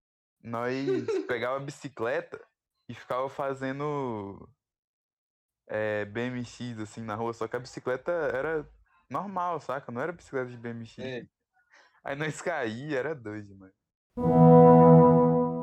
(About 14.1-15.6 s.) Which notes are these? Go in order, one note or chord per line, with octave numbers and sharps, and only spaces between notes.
E3 B3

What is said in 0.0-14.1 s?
Nós pegava a bicicleta e ficava fazendo é, BMX assim na rua, só que a bicicleta era normal, saca? Não era bicicleta de BMX. É. Aí nós caía, era doido demais.